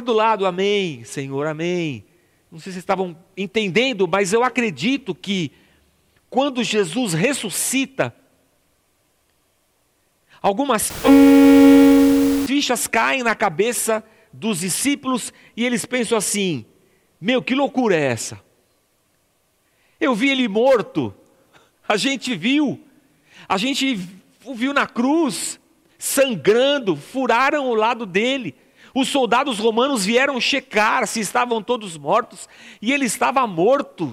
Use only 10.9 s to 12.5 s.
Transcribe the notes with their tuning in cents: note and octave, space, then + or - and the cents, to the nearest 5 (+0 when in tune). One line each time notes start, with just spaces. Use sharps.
C#4 +0 A#4 +0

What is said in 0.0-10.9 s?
do lado, amém, Senhor, amém. Não sei se estavam entendendo, mas eu acredito que quando Jesus ressuscita, algumas